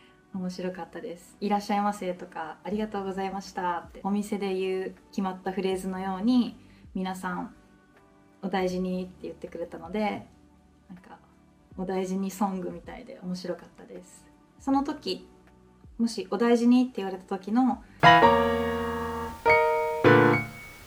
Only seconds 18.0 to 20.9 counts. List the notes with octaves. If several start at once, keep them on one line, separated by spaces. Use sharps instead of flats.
E3 F5 B5 A#6 F#7
E2 A#3 C#5 A#5 D6
A#4 D#5 C#7
A#2 D3 A3 B4
C#7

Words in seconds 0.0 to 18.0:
面白かったです「いらっしゃいませ」とか「ありがとうございました」ってお店で言う決まったフレーズのように皆さん「お大事に」って言ってくれたのでなんかお大事にソングみたいで面白かったです。その時もしお大事にって言われた時の